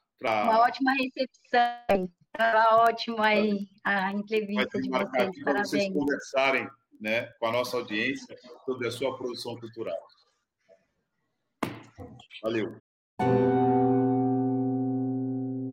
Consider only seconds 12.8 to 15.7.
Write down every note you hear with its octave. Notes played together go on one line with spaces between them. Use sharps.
B2 C4 G4 B4 F#5 A5